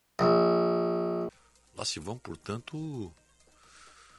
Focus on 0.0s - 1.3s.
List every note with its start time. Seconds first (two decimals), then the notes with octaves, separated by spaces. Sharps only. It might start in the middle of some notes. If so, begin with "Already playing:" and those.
0.19 A#1